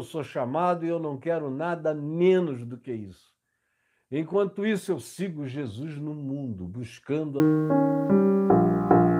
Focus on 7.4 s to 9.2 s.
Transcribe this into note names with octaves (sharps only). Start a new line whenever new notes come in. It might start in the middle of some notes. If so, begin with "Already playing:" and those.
Already playing: D#3
C#4
G3
A#1
A#1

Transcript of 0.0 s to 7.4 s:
sou chamado e eu não quero nada menos do que isso. Enquanto isso, eu sigo Jesus no mundo, buscando